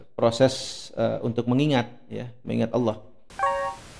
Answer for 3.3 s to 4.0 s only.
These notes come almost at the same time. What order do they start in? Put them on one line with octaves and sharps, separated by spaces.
G5 C#5 A#5